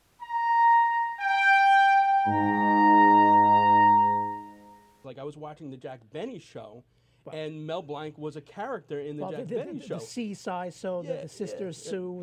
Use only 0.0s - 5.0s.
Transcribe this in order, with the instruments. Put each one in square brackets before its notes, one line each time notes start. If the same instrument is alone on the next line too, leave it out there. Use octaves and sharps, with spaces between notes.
[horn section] A#5
G5
[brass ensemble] G#2 A#5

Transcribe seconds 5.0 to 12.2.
Like I was watching the Jack Benny show, and Mel Blanc was a character in the Well, Jack the, the, Benny the, show. the seaside, so the, Yeah, the sisters yeah, Sue.